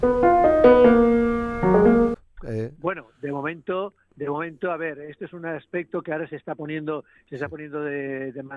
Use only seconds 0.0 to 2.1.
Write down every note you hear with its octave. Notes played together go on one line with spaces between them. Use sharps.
B3
F4
D#4
B3
A#3
F#3
G#3
A#3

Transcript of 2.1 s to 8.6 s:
Eh, bueno, de momento, de momento, a ver, este es un aspecto que ahora se está poniendo, se está poniendo de,